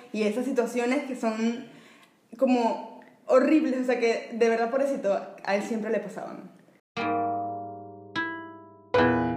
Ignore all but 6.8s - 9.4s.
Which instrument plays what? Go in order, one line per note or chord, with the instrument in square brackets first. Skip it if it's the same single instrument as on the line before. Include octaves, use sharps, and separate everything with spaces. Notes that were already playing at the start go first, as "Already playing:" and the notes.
[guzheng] G#2 G3 A#3
E4
[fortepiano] E2 B4 [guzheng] A#2 E3